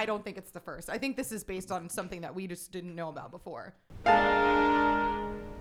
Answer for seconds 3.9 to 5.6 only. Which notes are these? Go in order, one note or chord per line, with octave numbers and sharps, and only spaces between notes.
G#3 D4 A#4 F5 A5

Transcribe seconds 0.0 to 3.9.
I don't think it's the first. I think this is based on something that we just didn't know about before.